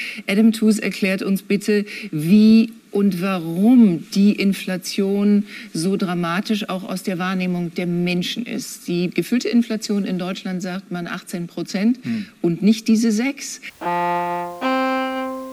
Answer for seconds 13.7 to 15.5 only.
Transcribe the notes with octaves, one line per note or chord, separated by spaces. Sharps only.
F3
C4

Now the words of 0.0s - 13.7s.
Adam Tooze erklärt uns bitte, wie und warum die Inflation so dramatisch auch aus der Wahrnehmung der Menschen ist. Die gefühlte Inflation in Deutschland sagt man 18 Prozent hm. und nicht diese sechs.